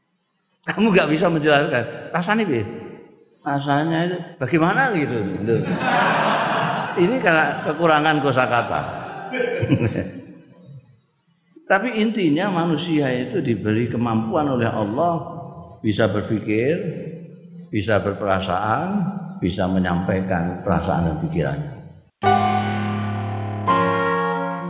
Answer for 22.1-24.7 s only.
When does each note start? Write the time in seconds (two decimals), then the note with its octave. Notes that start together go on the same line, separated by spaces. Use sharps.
22.23 G#2 F4 G4 F#5
23.68 F3 C#4 A#4 C6